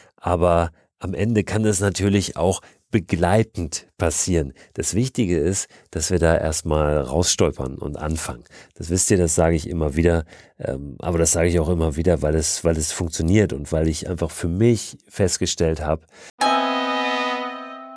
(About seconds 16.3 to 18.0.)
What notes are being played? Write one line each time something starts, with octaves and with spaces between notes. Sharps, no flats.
B3 C4 D#5 E5 G#5